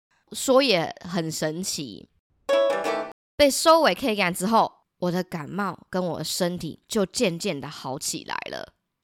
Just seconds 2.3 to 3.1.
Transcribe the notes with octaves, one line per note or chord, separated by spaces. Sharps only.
E4 C#5
E3 G3
D#3 E3 A3 G4